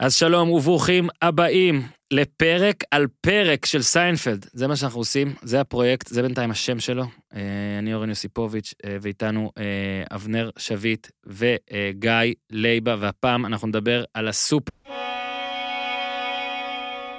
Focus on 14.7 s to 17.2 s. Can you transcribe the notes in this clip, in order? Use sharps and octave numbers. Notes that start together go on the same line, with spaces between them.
B3 C#4